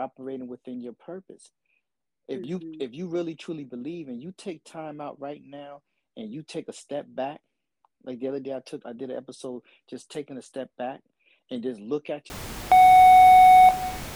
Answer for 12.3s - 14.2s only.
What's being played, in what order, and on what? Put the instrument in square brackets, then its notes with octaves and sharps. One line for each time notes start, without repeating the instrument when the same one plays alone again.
[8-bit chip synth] F#5